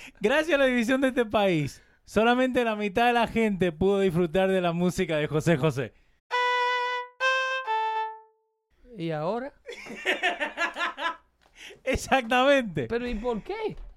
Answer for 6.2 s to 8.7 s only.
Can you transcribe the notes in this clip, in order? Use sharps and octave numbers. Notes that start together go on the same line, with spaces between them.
B4
C5
A4